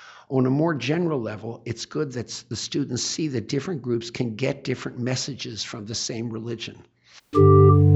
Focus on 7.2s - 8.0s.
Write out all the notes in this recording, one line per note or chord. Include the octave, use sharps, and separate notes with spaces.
G2 D3 G4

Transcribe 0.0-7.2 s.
On a more general level, it's good that the students see that different groups can get different messages from the same religion.